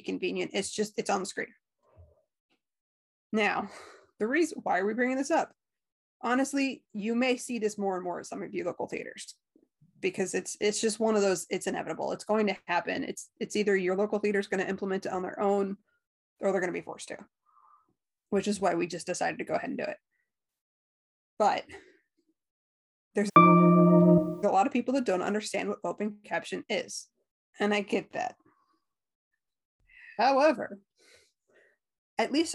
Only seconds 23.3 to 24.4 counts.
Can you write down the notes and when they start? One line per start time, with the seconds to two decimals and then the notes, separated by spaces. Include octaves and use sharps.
23.36 F3 D#4 D6